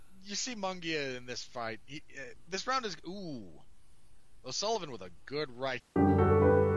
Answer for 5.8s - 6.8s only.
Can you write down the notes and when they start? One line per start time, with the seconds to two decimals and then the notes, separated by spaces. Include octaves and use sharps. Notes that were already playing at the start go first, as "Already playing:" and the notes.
5.96 F#2 D3 G3 G4
6.18 F#4 A4
6.42 G4 B4